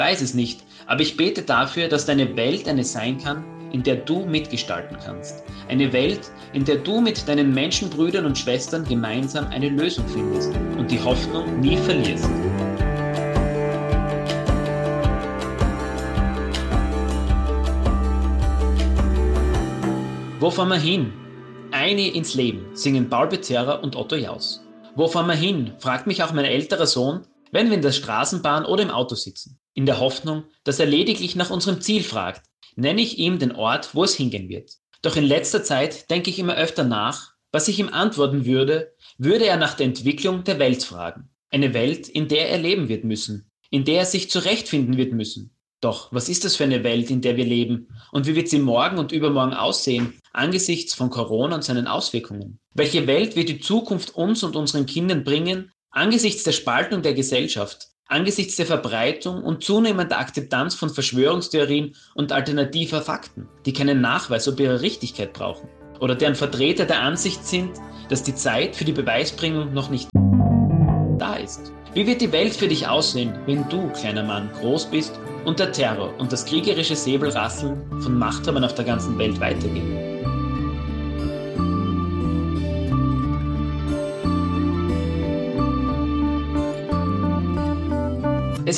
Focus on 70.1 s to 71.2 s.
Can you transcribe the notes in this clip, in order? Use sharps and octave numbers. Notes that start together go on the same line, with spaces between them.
G2 C4
B3
G1
A3
A#3
D3
E3
D3
G1 D#3